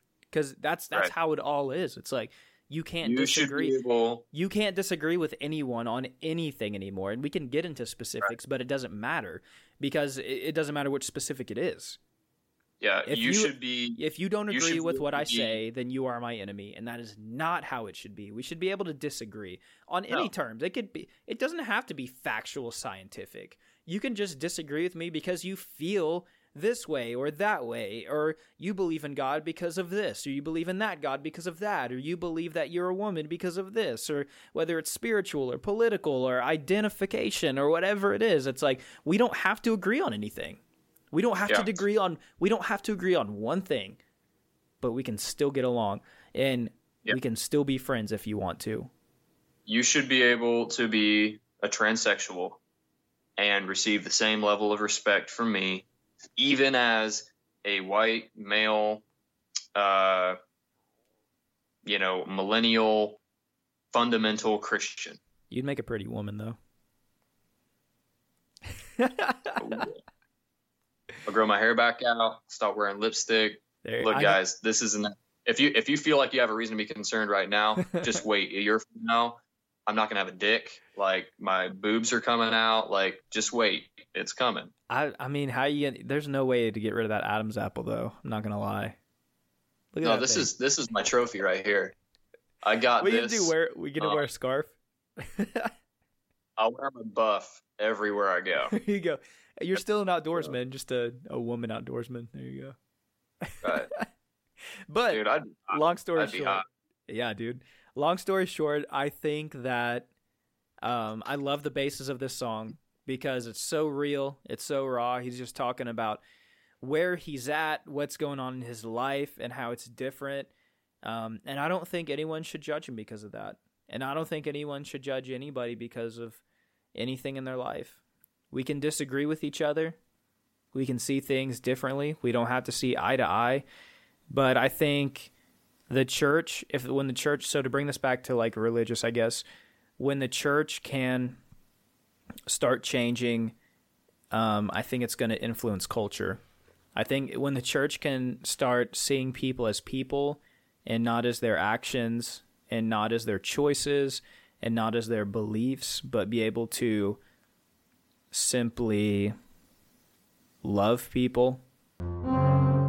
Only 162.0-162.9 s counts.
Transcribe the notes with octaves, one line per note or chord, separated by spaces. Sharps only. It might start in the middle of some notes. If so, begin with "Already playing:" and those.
Already playing: F2
F#2 C#3 C4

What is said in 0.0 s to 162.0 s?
Because that's that's Right. how it all is. It's like you can't you disagree. able you can't disagree with anyone on anything anymore and we can get into specifics but it doesn't matter because it, doesn't matter which specific it is Yeah, If you, you- should be. if you don't agree should with what i say then you are my enemy and that is not how it should be we should be able to disagree on any terms it could be it doesn't have to be factual scientific you can just disagree with me because you feel this way or that way or you believe in god because of this or you believe in that god because of that or you believe that you're a woman because of this or whether it's spiritual or political or identification or whatever it is it's like we don't have to agree on anything we don't have Yeah. to agree on we don't have to agree on one thing but we can still get along and we can still be friends if you want to. You should be able to be a transsexual and receive the same level of respect from me, even as a white male, uh, you know, millennial, fundamental Christian. You'd make a pretty woman though. I'll grow my hair back out, stop wearing lipstick. There, Look, I- guys, this isn't. If you if you feel like you have a reason to be concerned right now, just wait. A year from now, I'm not gonna have a dick. Like my boobs are coming out. Like just wait, it's coming. I, I mean, how you? Get, there's no way to get rid of that Adam's apple though. I'm not gonna lie. Look at No, this thing. is this is my trophy right here. I got We this. do wear. We gonna uh, wear a scarf. I'll wear my buff everywhere I go. there you go. You're still an outdoorsman, just a, a woman outdoorsman. There you go. Right. But Dude, I'd, long story I'd short, yeah, dude. Long story short, I think that um, I love the basis of this song because it's so real, it's so raw. He's just talking about where he's at, what's going on in his life, and how it's different. Um, and I don't think anyone should judge him because of that. And I don't think anyone should judge anybody because of anything in their life. We can disagree with each other. We can see things differently. We don't have to see eye to eye. But I think the church, if when the church, so to bring this back to like religious, I guess, when the church can start changing, um, I think it's going to influence culture. I think when the church can start seeing people as people and not as their actions and not as their choices and not as their beliefs, but be able to simply love people